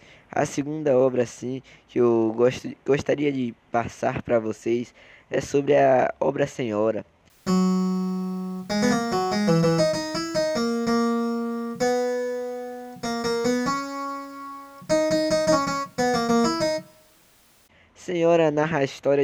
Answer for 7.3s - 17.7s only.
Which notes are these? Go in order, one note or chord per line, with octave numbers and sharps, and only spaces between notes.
F#3
G#3
B3
A#3
F#3
G#3
E3
E3
D#4
D#4
E4
D#4
A#3
A#3
B3
A#3
A#3
B3
C#4
D#4
D#4
D#4
D#4
C#4
C#4
B3
A#3
A#3
E4
D#4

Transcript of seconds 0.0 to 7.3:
A segunda obra, assim, que eu gosto, gostaria de passar para vocês é sobre a obra Senhora.